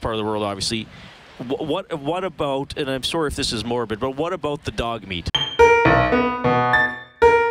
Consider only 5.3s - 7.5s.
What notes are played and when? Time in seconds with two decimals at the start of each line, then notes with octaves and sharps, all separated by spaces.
5.35 G7
5.59 A#4
5.85 B1
6.12 B3
6.44 B2
6.73 A6
7.22 A#4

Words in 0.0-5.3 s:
part of the world. Obviously, what what about? And I'm sorry if this is morbid, but what about the dog meat?